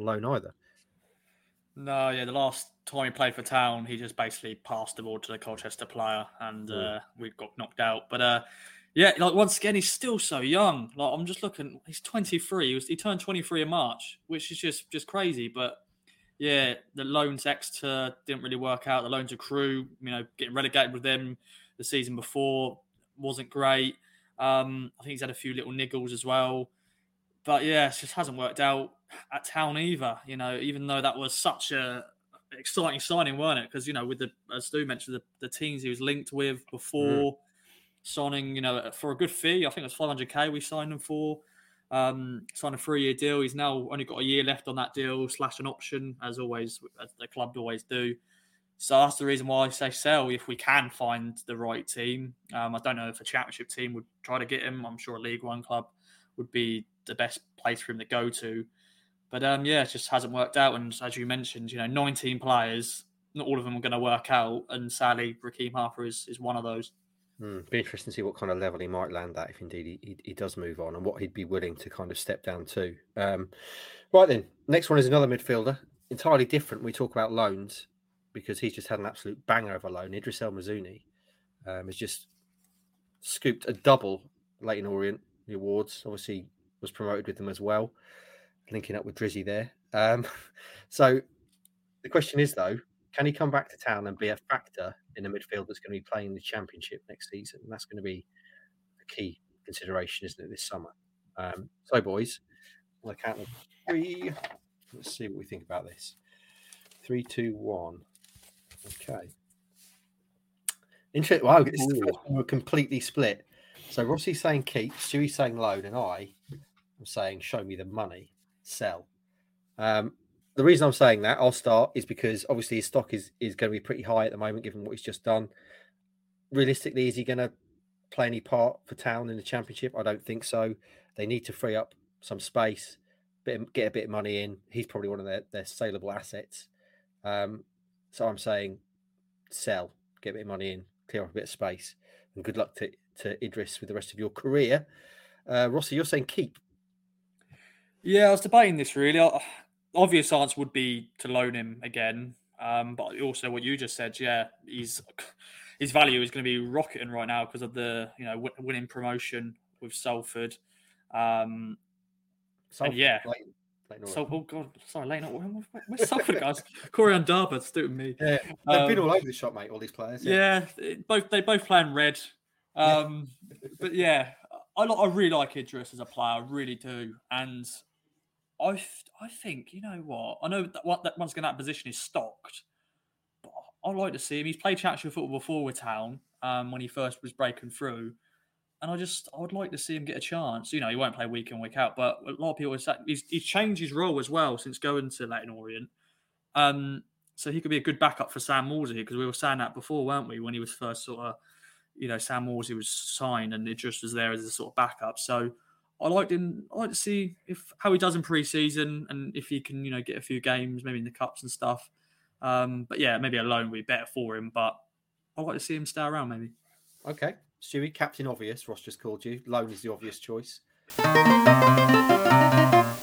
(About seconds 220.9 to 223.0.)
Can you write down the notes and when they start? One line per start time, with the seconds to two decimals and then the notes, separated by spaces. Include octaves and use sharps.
220.99 A4
221.04 D#3
221.15 A#4
221.25 A#3 C5
221.46 C3 D#5
221.62 C5
221.67 C3
221.77 C5
221.88 C4
221.94 A4
222.09 G3 F4
222.25 F4
222.30 C3
222.41 D#4
222.52 C3
222.57 D#4
222.72 A#2 F4